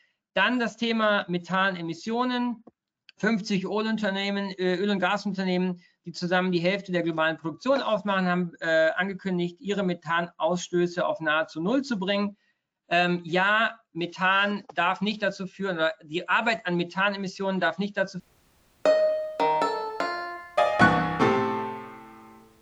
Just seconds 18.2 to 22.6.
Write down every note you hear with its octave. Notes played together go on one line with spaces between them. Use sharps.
D#5
D#3
A4
F4
D5 D#5 F5 G#5 D#6
C2 G2 E3 C#6 F#6
A2 C3 A4